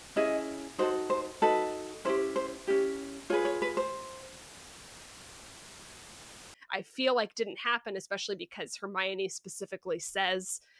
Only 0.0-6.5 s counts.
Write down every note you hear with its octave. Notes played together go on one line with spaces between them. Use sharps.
C#4 E4 G#4 D#5
D#4 F#4 A4 C5
C5
D#4 F#4 A4 B4
C#4 E4 G4 C5
C5
C#4 E4 G4
F4 G#4 B4 C#5
C#5
B4
C5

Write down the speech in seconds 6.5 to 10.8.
I feel like didn't happen, especially because Hermione specifically says